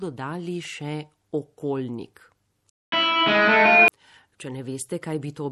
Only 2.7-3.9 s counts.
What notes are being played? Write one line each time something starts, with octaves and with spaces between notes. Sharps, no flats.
E4
G#3
A3
F4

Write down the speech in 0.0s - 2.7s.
dodali še okoljnik.